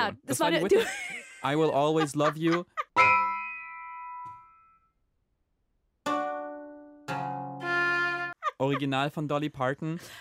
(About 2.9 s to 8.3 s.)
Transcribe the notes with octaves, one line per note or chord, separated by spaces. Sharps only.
B5 E6 C7 D7 D#7
D4 F#4 D5
C#3 F3 F#3
F4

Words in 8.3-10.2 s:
Original von Dolly Parton,